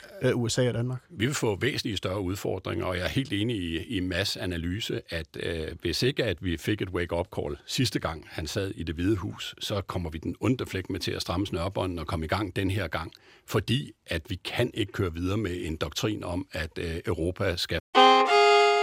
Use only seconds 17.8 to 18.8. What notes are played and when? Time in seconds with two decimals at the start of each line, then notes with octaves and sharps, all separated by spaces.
17.95 C4 G#4
18.27 G#4 F5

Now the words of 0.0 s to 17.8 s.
øh, USA og Danmark. Vi vil få væsentligt større udfordringer, og jeg er helt enig i, i Mads analyse, at øh, hvis ikke at vi fik et wake-up call sidste gang, han sad i det hvide hus, så kommer vi den onde flæk med til at stramme snørbånden og komme i gang den her gang, fordi at vi kan ikke køre videre med en doktrin om, at øh, Europa skal